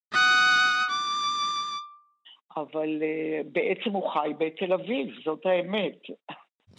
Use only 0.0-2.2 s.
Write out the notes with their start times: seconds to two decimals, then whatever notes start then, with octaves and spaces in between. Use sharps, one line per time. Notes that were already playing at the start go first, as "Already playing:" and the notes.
0.13 F#5 D#6
0.90 D6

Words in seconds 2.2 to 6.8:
אבל אה, בעצם הוא חי בתל אביב, זאת האמת.